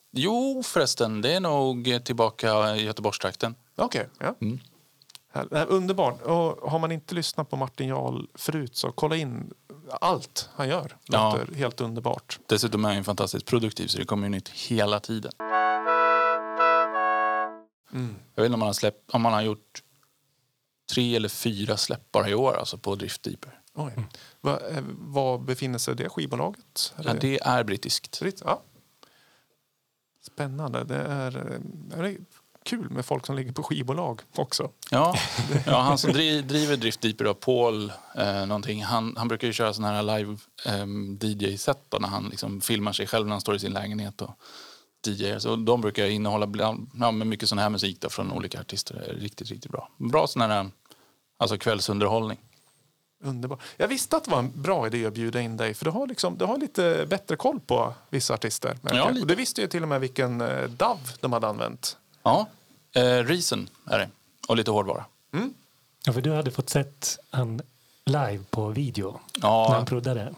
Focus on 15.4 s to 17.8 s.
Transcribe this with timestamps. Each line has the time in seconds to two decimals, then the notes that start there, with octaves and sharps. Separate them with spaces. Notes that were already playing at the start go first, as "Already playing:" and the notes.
Already playing: A3 E4
15.50 C#5 F#5
15.87 B4 E5
16.23 A3 E4
16.58 B4 E5
16.94 C#5 F#5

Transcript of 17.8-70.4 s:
Mm. Jag vet inte om han har, släppt, om han har gjort tre eller fyra släpp bara i år alltså på Drift Deeper. Oj. Va, eh, var befinner sig det skivbolaget? Ja, det är brittiskt. Britt? Ja. Spännande. Det är, eh, det är kul med folk som ligger på skivbolag också. Ja, ja han som dri, driver Drift Deeper då, Paul eh, någonting, han, han brukar ju köra sådana här live eh, DJ-set när han liksom filmar sig själv när han står i sin lägenhet och DJar. Så de brukar innehålla bland, ja, med mycket sån här musik då, från olika artister. Det är riktigt, riktigt bra. Bra sån här alltså kvällsunderhållning. Underbart. Jag visste att det var en bra idé att bjuda in dig för du har, liksom, du har lite bättre koll på vissa artister. Ja, lite. Och du visste ju till och med vilken eh, DAV de hade använt. Ja, eh, Reason är det. Och lite hårdvara. Ja, för du hade fått sett han live på video Ja. när han proddade.